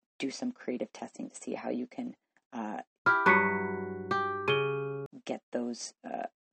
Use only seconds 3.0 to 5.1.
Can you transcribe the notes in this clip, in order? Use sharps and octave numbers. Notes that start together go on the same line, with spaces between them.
E4 G4 F6
G2 F#3 B4 F#6 B6 C#7
G4
C#3 D#7 G7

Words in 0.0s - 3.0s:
do some creative testing to see how you can uh,